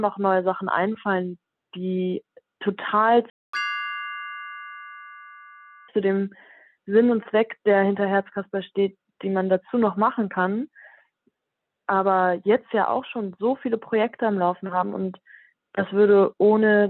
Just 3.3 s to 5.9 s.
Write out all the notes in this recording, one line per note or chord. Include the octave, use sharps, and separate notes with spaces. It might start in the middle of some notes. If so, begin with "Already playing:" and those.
D6 F#6 G#6 C7 F7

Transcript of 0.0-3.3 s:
noch neue Sachen einfallen, die total